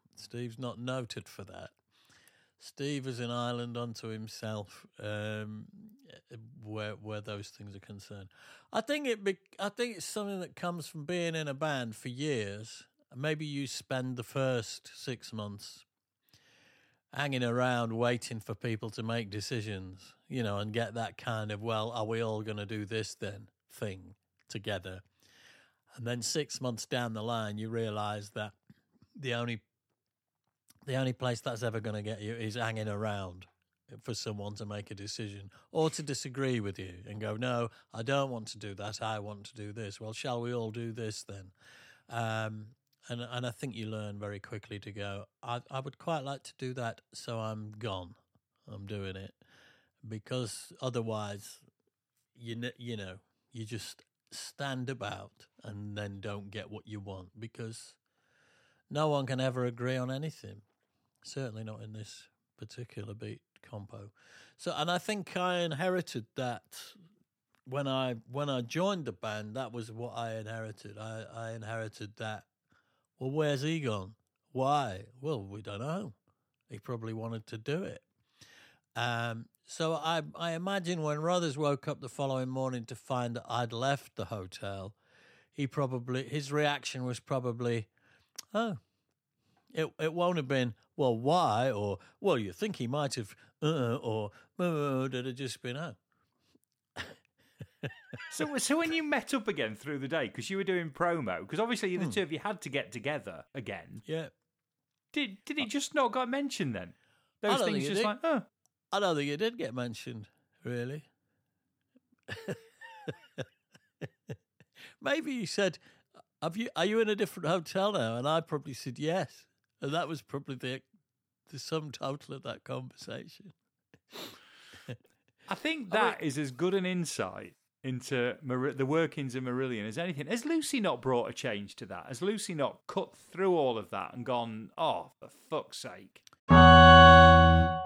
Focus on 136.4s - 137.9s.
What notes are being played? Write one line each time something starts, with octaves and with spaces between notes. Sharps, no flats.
E2 C#5 F#5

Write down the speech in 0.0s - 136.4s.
Steve's not noted for that. Steve is an island unto himself, um, where where those things are concerned. I think it. Be, I think it's something that comes from being in a band for years. Maybe you spend the first six months hanging around waiting for people to make decisions, you know, and get that kind of well, are we all going to do this then thing together? And then six months down the line, you realise that the only the only place that's ever going to get you is hanging around for someone to make a decision or to disagree with you and go, no, I don't want to do that. I want to do this. Well, shall we all do this then? Um, and and I think you learn very quickly to go. I I would quite like to do that, so I'm gone. I'm doing it because otherwise, you you know, you just stand about and then don't get what you want because no one can ever agree on anything. Certainly not in this particular beat compo. So, and I think I inherited that when I when I joined the band. That was what I inherited. I, I inherited that. Well, where's he gone? Why? Well, we don't know. He probably wanted to do it. Um, so I I imagine when Rothers woke up the following morning to find that I'd left the hotel, he probably his reaction was probably, oh, it it won't have been well why or well you think he might have uh, or uh, did it just been oh So, so when you met up again through the day, because you were doing promo, because obviously the two of you had to get together again. yeah Did did it just not got mentioned then? Those things just did. like, oh, I don't think it did get mentioned really. Maybe you said, "Have you? Are you in a different hotel now?" And I probably said yes, and that was probably the the sum total of that conversation. I think that is as good an insight into Mar- the workings of Marillion as anything. Has Lucy not brought a change to that? Has Lucy not cut through all of that and gone, oh, for fuck's sake,